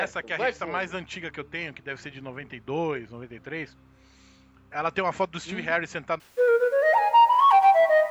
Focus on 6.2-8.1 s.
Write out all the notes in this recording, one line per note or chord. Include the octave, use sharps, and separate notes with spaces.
B4
A#4
B4
C#5
D#5
A#5
G#5
A#5
B5
C#6
G5
G5
E5
D#5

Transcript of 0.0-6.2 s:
Essa que é a Vai revista fundo. mais antiga que eu tenho, que deve ser de 92, 93. Ela tem uma foto do Steve Hum. Harris sentado